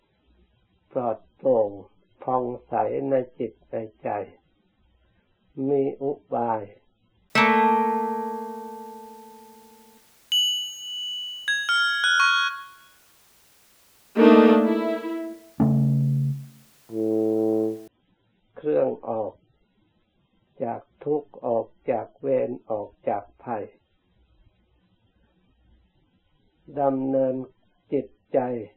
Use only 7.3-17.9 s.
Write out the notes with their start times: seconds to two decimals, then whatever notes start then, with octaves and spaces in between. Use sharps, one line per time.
7.35 A3 A#3
10.32 F#7
11.48 G#6
11.69 F6
12.04 F#6
12.20 C#6
14.18 A3 A#3 D4 D#4
14.64 E4
15.60 C#3 A3 C#4
16.92 A2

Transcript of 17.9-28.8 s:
เครื่องออกจากทุกข์ออกจากเวรออกจากภัยดำเนินจิตใจ